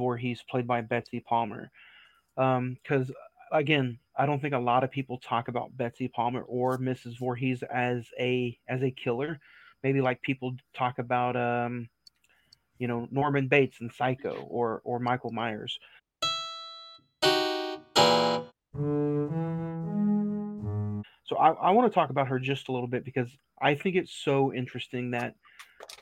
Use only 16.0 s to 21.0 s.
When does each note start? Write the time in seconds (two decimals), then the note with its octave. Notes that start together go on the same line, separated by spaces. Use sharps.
16.23 E5
17.23 D#4 F#4 G4
17.96 A#2 E3 G4 G#4 A#4
18.78 D3
19.32 E3
19.84 G#3
20.61 G#2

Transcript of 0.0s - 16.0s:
Voorhees, played by Betsy Palmer, because um, again, I don't think a lot of people talk about Betsy Palmer or Mrs. Voorhees as a as a killer. Maybe like people talk about um, you know Norman Bates and Psycho or or Michael Myers.